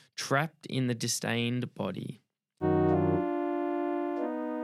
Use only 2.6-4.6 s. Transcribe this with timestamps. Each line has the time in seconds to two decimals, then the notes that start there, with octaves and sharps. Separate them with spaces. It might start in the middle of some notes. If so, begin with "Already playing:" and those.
Already playing: F#2 D#3 F#3 D#4 F#4
2.90 D4 F4
4.18 B3 D#4